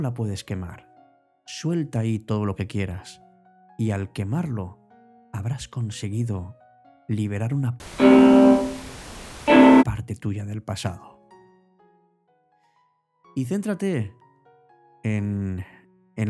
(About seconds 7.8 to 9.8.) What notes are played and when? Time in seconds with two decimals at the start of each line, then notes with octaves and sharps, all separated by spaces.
8.00 D2 C3 G3
9.48 C3 E3 A3 D4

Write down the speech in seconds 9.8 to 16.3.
parte tuya del pasado. Y céntrate en, en